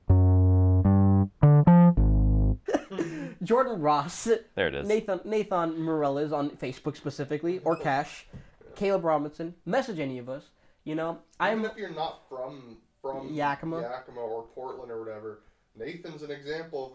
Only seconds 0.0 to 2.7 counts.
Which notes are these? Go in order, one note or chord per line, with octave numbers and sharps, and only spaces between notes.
F#2
G2
D3
F3
G#1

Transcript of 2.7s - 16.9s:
Jordan Ross. There it is. Nathan Nathan Morellas on Facebook specifically, or Cash, Caleb Robinson. Message any of us. You know, I'm Even if you're not from from Yakima. Yakima or Portland or whatever, Nathan's an example of.